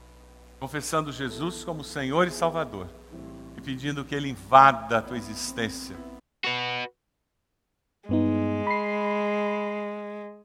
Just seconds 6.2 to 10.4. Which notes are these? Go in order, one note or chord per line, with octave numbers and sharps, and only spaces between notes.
F#4 B4
G2 G#3 B3 D#4
B5 C7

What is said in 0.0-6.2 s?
confessando Jesus como Senhor e Salvador, e pedindo que Ele invada a tua existência